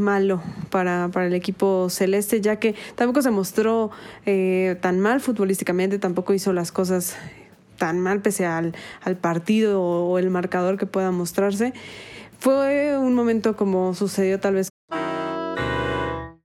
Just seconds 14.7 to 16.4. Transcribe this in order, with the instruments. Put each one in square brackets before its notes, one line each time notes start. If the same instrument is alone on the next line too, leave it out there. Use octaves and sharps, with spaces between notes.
[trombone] F#2 [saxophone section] D#3 [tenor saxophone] E4
[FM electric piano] D2 B2 A#6 [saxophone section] G2 B4 C5 [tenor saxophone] E3